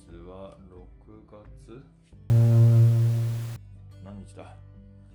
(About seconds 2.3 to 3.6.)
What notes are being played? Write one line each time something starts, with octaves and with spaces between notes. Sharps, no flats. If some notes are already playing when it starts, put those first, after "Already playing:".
Already playing: A#2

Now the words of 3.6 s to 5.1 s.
何日だ？